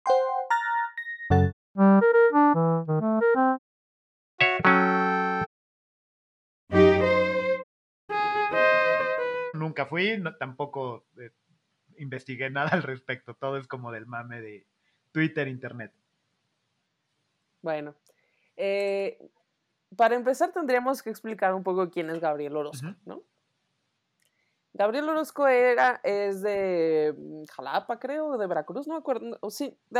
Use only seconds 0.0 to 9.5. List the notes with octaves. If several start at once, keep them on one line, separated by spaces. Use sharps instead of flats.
C5 F#5 G5 C6
A#5 F6 F#6 A6 A#6
A#6
F#2 C#3 F#3 A4 F#5 A6
G3
A#4
A#4
D4
E3
D#3
A3
A#4
C4
F#4 C#5 E5
F#3 C#4 A4 G5
F#2 D#4 G4
C5
G#4
C5 D#5
B4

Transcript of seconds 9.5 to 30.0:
Nunca fui, tampoco eh, investigué nada al respecto. Todo es como del mame de Twitter, Internet. Bueno, eh, para empezar tendríamos que explicar un poco quién es Gabriel Orozco, ¿no? Gabriel Orozco era, es de mm, Jalapa, creo, de Veracruz, no me acuerdo, sí, de